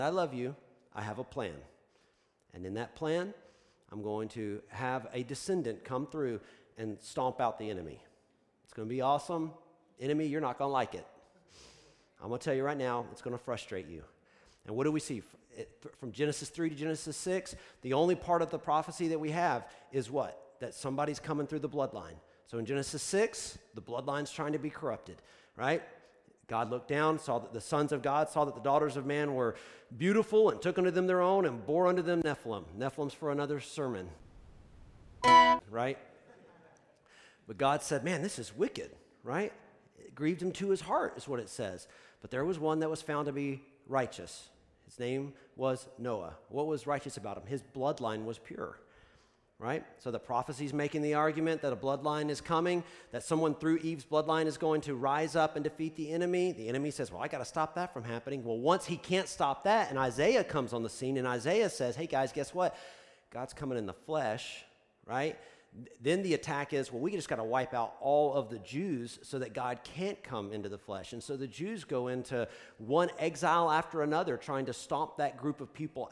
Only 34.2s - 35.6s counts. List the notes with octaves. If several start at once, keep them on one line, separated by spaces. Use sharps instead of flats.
B3 E4 B5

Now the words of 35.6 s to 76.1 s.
right? But God said, Man, this is wicked, right? It grieved him to his heart, is what it says. But there was one that was found to be righteous. His name was Noah. What was righteous about him? His bloodline was pure right? So the prophecy's making the argument that a bloodline is coming, that someone through Eve's bloodline is going to rise up and defeat the enemy. The enemy says, Well, I got to stop that from happening. Well, once he can't stop that, and Isaiah comes on the scene, and Isaiah says, Hey, guys, guess what? God's coming in the flesh, right? Then the attack is, well, we just got to wipe out all of the Jews so that God can't come into the flesh. And so the Jews go into one exile after another, trying to stomp that group of people